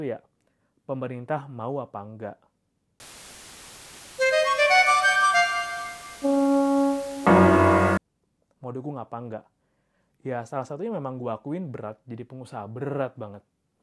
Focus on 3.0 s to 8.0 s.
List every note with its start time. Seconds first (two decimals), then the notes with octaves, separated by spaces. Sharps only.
4.19 C5
4.32 D#5
4.45 C#6
4.58 D5
4.70 F#5
4.87 D6
5.03 G6
5.21 D6
5.34 F5
6.24 C#4
7.27 G1 F#2 E4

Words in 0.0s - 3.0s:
ya, pemerintah mau apa enggak?